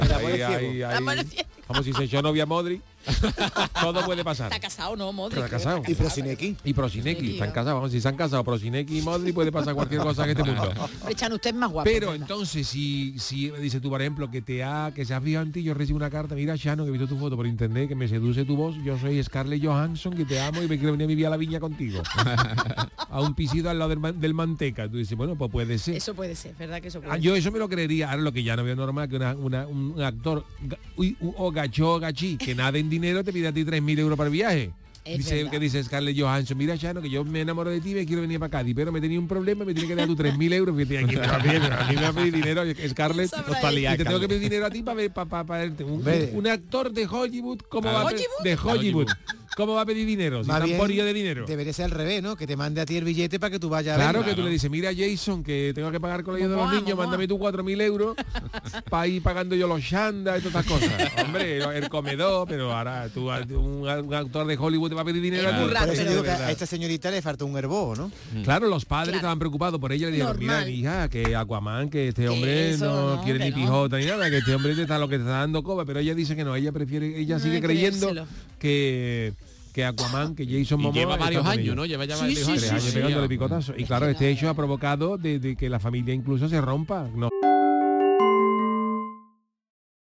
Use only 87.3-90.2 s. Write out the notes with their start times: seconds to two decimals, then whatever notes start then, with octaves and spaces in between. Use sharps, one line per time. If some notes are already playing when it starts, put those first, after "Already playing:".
Already playing: G4
87.42 D4 F#5
87.62 D4
87.81 G4
88.00 G4
88.20 A3 C6
88.39 A3
88.59 A3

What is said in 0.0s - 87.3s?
El Hay- hay- como si se echó novia a Modri. Todo puede pasar. Está casado, ¿no, Modric? Está casado. Y Prosineki. Y Prosineki, están casados. Vamos, si se han casado Prosineki y Modri puede pasar cualquier cosa en este mundo. Chano, usted más guapo. Pero entonces, si, si dice tú, por ejemplo, que te ha, que se ha fijado en ti, yo recibo una carta, mira, Chano, que he visto tu foto por internet, que me seduce tu voz, yo soy Scarlett Johansson, que te amo y me quiero venir a vivir a la viña contigo. a un pisito al lado del manteca. Tú dices, bueno, pues puede ser. Eso puede ser, ¿verdad que eso puede Ah, yo eso me lo creería. Ahora lo que ya no veo normal que una- una- un actor o gacho o gachí que nada en dinero te pide a ti 3.000 euros para el viaje. Es dice verdad. que dice Scarlett Johansson, mira Chano, que yo me enamoro de ti, me quiero venir para Cádiz, pero me tenía un problema, me tiene que dar tu 3.000 euros, fíjate, aquí a mí me va a pedir dinero, Scarlett, y te tengo que pedir dinero a ti para ver, para, para, para verte. un, actor de Hollywood, ¿cómo Ah, va a pe- ¿Hollywood? de Hollywood? ¿Cómo va a pedir dinero? Si bien, porillo de dinero. Debería ser al revés, ¿no? Que te mande a ti el billete para que tú vayas a Claro que tú le dices, mira Jason, que tengo que pagar con los de los niños, mándame tú 4.000 euros para ir pagando yo los shandas y todas estas cosas. Hombre, el comedor, pero ahora tú, un, un actor de Hollywood te va a pedir dinero Por pero que verdad. a esta señorita le falta un herbo, ¿no? Claro, los padres Claro. estaban preocupados por ella, le dijeron, mira, hija, que Aquaman, que este hombre eso, no, no, quiere ni no. pijota ni nada, que este hombre te está lo que te está dando coba, pero ella dice que no, ella prefiere, ella No sigue creyendo creérselo. Que que Aquaman, que Jason Y Momoa lleva varios años. ¿no? Lleva ya Sí, varios sí, años. tres años Sí, pegándole ya. picotazo. Y claro, este hecho ha provocado de, de que la familia incluso se rompa, no